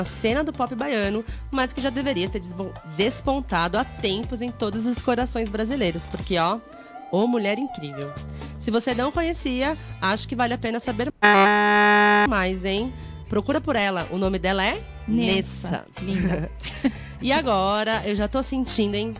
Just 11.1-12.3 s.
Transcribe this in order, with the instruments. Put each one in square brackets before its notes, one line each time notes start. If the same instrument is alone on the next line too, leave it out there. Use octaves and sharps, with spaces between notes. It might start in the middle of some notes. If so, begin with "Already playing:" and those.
[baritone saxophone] G#3
G3
G#3